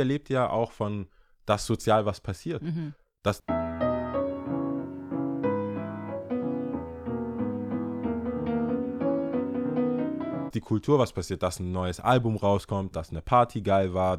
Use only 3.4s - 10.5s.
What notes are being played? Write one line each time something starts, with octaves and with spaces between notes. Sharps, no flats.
E2 E5
B2 D#5
F#2 C#5
C#3 E3
F#2
C#3 E3
G#2 B4
E3 E4
F#2 C#4
B3
C#3 E3
E2 B3
B2 A#3
G#2 B3
E3 B3
E2 A#3
B3
D#3
A#3
F#2 B3
E3 C#4
F#2 B3
B3
D#3
B3
F#2 D#4
E4
C#3 E3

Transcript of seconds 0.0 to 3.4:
lebt ja auch von das sozial was passiert. Mhm. Dass